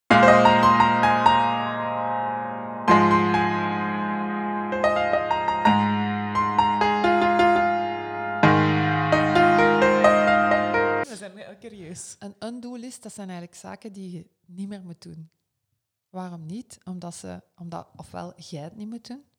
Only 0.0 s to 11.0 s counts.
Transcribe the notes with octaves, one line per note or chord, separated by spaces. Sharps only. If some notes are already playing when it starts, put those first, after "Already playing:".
A#2 G#3 F5
C5
D#5
A#5
C6
A#5
G#5
A#5
G#2 F3 G#3 C6
C6
G#5
C5
D#5
F5
D#5
A#5
A#5
G#2 G#3 A#5
C6
A#5
G#4
F4
F4
F4
F4
G#2 D#3 G#3
D#4
F4
A#4
C5
D#5
F5
D#5
A#4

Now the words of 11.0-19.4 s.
We zijn heel curieus. Een undo-list, dat zijn eigenlijk zaken die je niet meer moet doen. Waarom niet? Omdat, ze, omdat ofwel jij het niet moet doen,